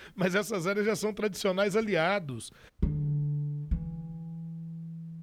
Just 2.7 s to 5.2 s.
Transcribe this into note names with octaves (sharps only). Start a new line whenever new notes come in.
D3
E3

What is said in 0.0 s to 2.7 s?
Mas essas áreas já são tradicionais aliados